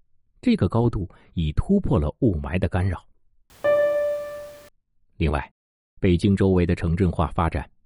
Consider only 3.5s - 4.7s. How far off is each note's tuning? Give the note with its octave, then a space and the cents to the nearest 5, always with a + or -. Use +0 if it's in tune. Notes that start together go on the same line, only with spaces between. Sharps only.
D5 -5